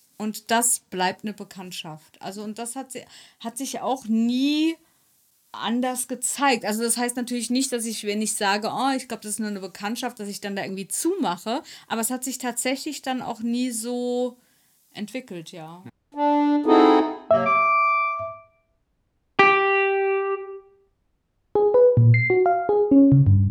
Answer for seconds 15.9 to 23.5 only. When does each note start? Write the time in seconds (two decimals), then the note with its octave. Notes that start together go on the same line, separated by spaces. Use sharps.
16.15 D4
16.66 C4 D#4 E4 F#4 G#4 A4
17.31 C3 F#3 A#3 E5
17.46 D6
19.39 G4
21.55 G#4
21.74 B4
21.97 A#2
22.14 C7
22.30 F#4
22.46 F5
22.69 G#4
22.91 C#4
23.12 C#3
23.27 G2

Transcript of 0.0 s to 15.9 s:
Und das bleibt eine Bekanntschaft. Also, und das hat, sie- hat sich auch nie anders gezeigt. Also, das heißt natürlich nicht, dass ich, wenn ich sage, oh, ich glaube, das ist nur eine Bekanntschaft, dass ich dann da irgendwie zumache. Aber es hat sich tatsächlich dann auch nie so entwickelt, ja.